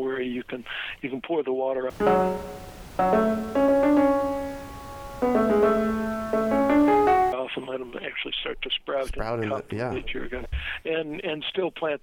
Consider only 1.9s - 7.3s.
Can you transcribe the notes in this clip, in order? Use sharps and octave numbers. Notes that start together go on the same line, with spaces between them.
G#3
F#3
F#3
A3
C#4
C#4
D4
C#4
B3
A3
G#3
A3
A3
C#4
D4
G#4
F#4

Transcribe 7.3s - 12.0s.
off and let them actually start to sprout. Sprout in the- yeah. that you're going and and still plant